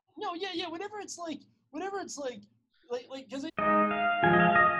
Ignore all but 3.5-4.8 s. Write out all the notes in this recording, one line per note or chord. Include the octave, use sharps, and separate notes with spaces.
G#3 D#4 D#5
F5
F3 G#3 F4 G#5
D#5
F5
D#5